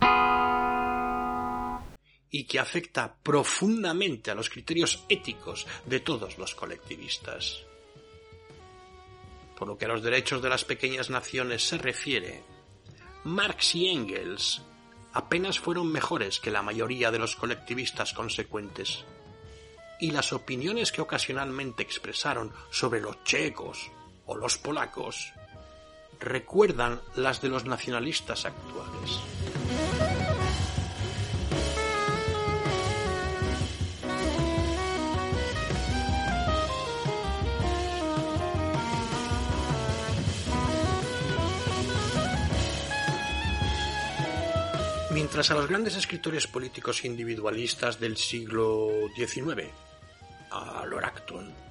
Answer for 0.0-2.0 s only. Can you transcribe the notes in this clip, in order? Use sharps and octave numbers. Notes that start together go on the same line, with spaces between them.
B3 F4 G#4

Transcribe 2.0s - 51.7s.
y que afecta profundamente a los criterios éticos de todos los colectivistas. Por lo que a los derechos de las pequeñas naciones se refiere, Marx y Engels apenas fueron mejores que la mayoría de los colectivistas consecuentes. Y las opiniones que ocasionalmente expresaron sobre los checos o los polacos recuerdan las de los nacionalistas actuales. Mientras a los grandes escritores políticos individualistas del siglo XIX, a Lord Acton